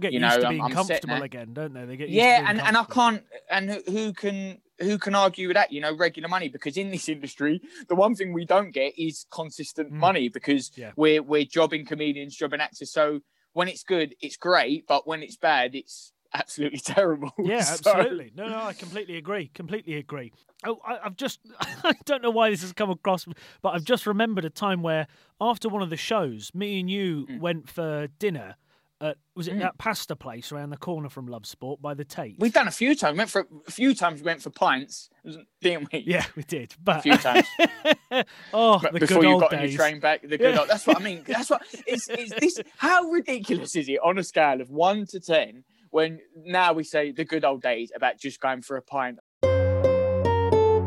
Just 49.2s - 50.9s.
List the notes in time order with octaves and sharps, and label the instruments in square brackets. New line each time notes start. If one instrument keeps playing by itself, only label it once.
[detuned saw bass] F#2 [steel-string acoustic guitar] C5
[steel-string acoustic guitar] C5
A#4
A4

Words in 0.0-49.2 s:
get you used know, to I'm- being I'm comfortable again, don't they? They get used to yeah, and, and I can't, and who, who can who can argue with that? You know, regular money because in this industry, the one thing we don't get is consistent Mm. money because Yeah. we're we're jobbing comedians, jobbing actors. So when it's good, it's great, but when it's bad, it's absolutely terrible. Yeah, So- absolutely. No, no, I completely agree. Completely agree. Oh, I, I've just, I don't know why this has come across, but I've just remembered a time where after one of the shows, me and you Mm. went for dinner at, was it hmm. that pasta place around the corner from Love Sport by the Tate? We've done a few times. We went for a few times. We went for pints, didn't we? yeah, we did. But a few times. oh, But the before good you old got days. your train back, the good Yeah. old. That's what I mean. That's what it's, it's this. How ridiculous is it on a scale of one to ten? When now we say the good old days about just going for a pint.